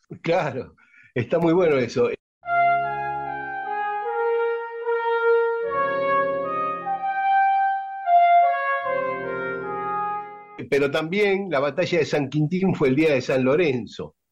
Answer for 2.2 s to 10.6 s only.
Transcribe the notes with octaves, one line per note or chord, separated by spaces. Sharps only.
C#2 C#3 G#3 F5
G#5
G5
G#4
A#4
A#4
C#2 C3 F3 C#5
D#5
G5
F5
C#5
C#2 C3 F3 C5
A#4
G#4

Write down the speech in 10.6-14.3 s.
Pero también la batalla de San Quintín fue el día de San Lorenzo.